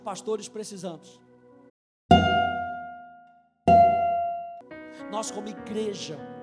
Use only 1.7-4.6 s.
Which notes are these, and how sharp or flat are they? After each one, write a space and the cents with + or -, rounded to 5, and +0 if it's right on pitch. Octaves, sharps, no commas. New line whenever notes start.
F5 +20
F5 -20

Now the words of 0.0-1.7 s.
pastores precisamos,